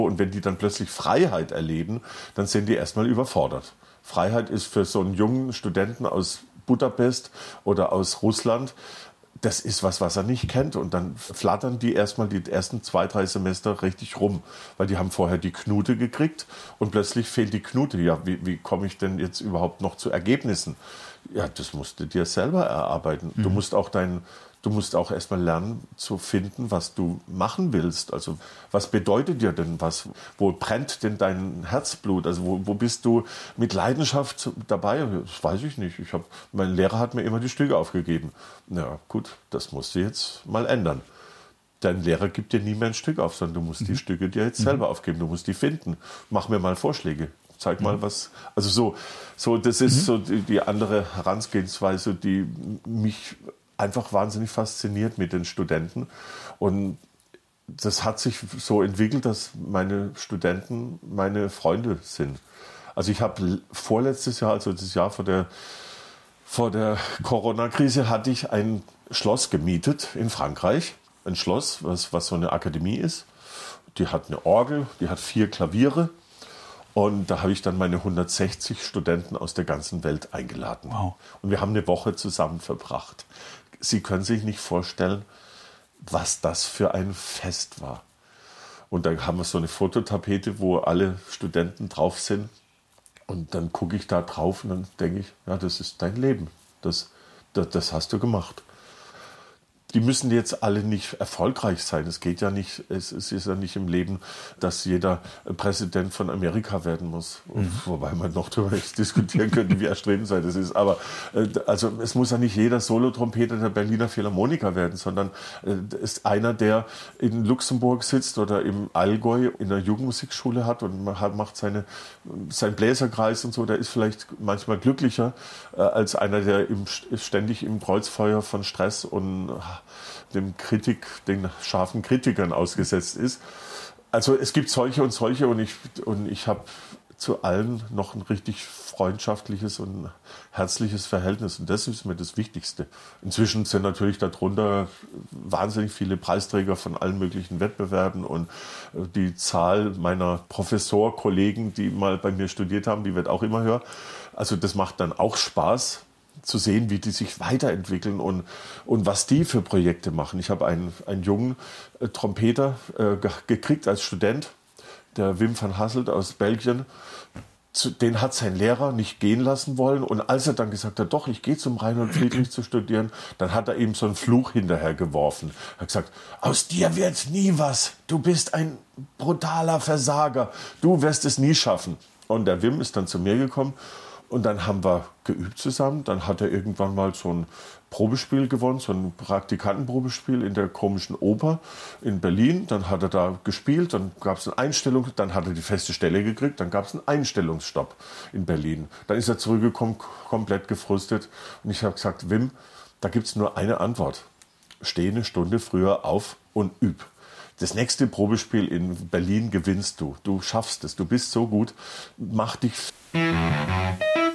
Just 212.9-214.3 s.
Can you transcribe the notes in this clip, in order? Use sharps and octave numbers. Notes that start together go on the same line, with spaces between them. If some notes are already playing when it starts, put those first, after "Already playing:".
E3
E2
D2
F#2
D#5
E4